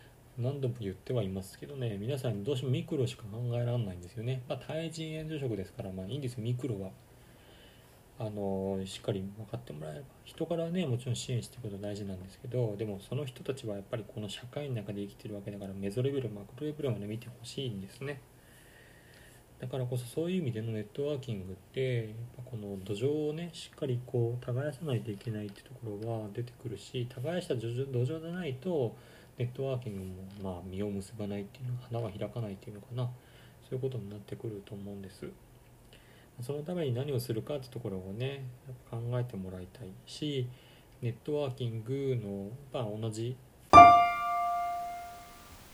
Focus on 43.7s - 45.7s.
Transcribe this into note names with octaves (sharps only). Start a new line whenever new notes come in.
F5 D6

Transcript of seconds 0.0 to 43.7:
何度も言ってはいますけどね。皆さんどうしてもミクロしか考えられないんですよね、まあ、対人援助職ですからまあいいんですよ。ミクロは。あのしっかり分かってもらえれば人からねもちろん支援していくこと大事なんですけどでもその人たちはやっぱりこの社会の中で生きてるわけだからメゾレベルマクロレベルまで見てほしいんですね。だからこそそういう意味でのネットワーキングってやっぱこの土壌をねしっかりこう耕さないといけないってところは出てくるし耕した土壌でないとネットワーキングもまあ実を結ばないっていうのは花は開かないっていうのかな。そういうことになってくると思うんです。そのために何をするかってところをね考えてもらいたいしネットワーキングの、まあ、同じ、